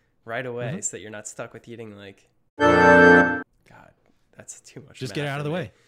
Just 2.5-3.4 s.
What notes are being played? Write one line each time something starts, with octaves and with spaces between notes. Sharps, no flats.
F2 A#2 D4 A4 G6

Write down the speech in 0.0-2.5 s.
right away Mm-hmm. so that you're not stuck with eating like,